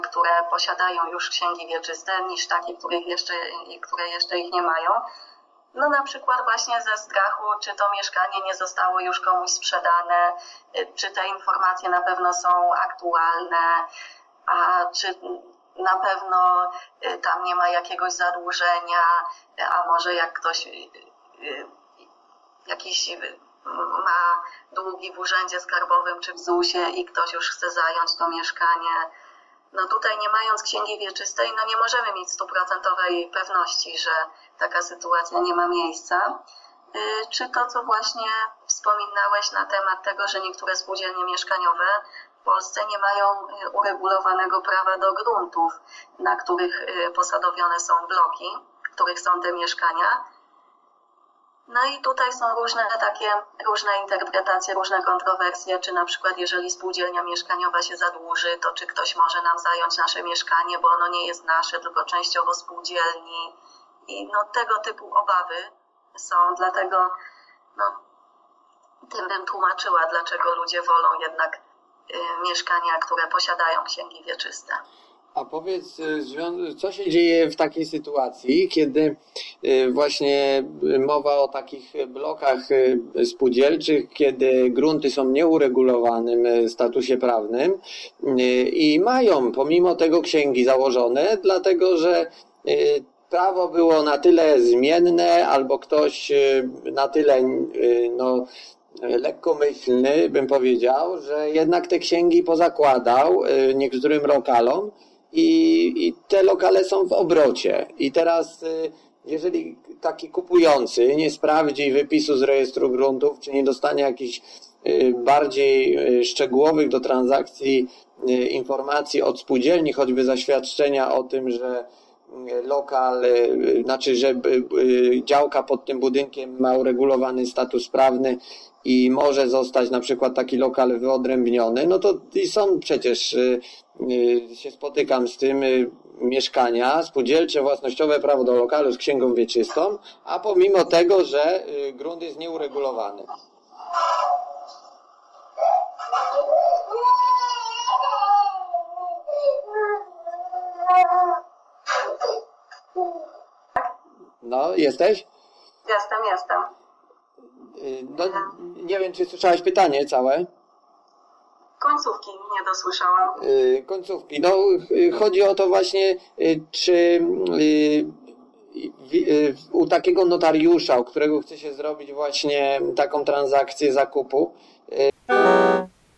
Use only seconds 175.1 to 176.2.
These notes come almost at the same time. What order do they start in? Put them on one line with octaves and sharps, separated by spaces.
B3 G4 G#3 E4 F#3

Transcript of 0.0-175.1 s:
które posiadają już księgi wieczyste, niż takie, których jeszcze, które jeszcze ich nie mają, no na przykład właśnie ze strachu, czy to mieszkanie nie zostało już komuś sprzedane, czy te informacje na pewno są aktualne, a czy na pewno y, tam nie ma jakiegoś zadłużenia, a może jak ktoś y, jakiś ma długi w urzędzie skarbowym czy w ZUS-ie i ktoś już chce zająć to mieszkanie, no tutaj nie mając księgi wieczystej, no nie możemy mieć stuprocentowej pewności, że taka sytuacja nie ma miejsca. Y, czy to, co właśnie wspominałeś na temat tego, że niektóre spółdzielnie mieszkaniowe w Polsce nie mają y, uregulowanego prawa do gruntów, na których y, posadowione są bloki, w których są te mieszkania, no i tutaj są różne takie, różne interpretacje, różne kontrowersje, czy na przykład jeżeli spółdzielnia mieszkaniowa się zadłuży, to czy ktoś może nam zająć nasze mieszkanie, bo ono nie jest nasze, tylko częściowo spółdzielni. I no tego typu obawy są, dlatego no, tym bym tłumaczyła, dlaczego ludzie wolą jednak mieszkania, które posiadają księgi wieczyste. A powiedz, y, co się dzieje w takiej sytuacji, kiedy y, właśnie mowa o takich blokach y, spółdzielczych, kiedy grunty są nieuregulowanym statusie prawnym i mają pomimo tego księgi założone, dlatego że prawo było na tyle zmienne, albo ktoś y, na tyle y, no, lekkomyślny, bym powiedział, że jednak te księgi pozakładał y, niektórym lokalom i, i te lokale są w obrocie. I teraz, jeżeli taki kupujący nie sprawdzi wypisu z rejestru gruntów, czy nie dostanie jakichś bardziej szczegółowych do transakcji informacji od spółdzielni, choćby zaświadczenia o tym, że lokal, y, znaczy, że y, działka pod tym budynkiem ma uregulowany status prawny i może zostać na przykład taki lokal wyodrębniony, no to są przecież, y, się spotykam z tym, mieszkania spółdzielcze, własnościowe prawo do lokalu z księgą wieczystą, a pomimo tego, że grunt jest nieuregulowany. No, jesteś? Jestem, jestem. Y, no, nie wiem, czy słyszałaś pytanie całe? Końcówki nie dosłyszałam. Y, końcówki. No, y, chodzi o to właśnie, czy u takiego notariusza, u którego chce się zrobić właśnie taką transakcję zakupu,